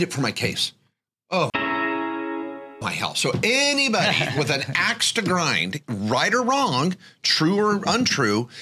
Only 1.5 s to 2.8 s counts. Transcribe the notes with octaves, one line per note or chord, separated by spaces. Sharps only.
C#4 E4 G#4 E5 A#5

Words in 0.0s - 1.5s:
it for my case. Oh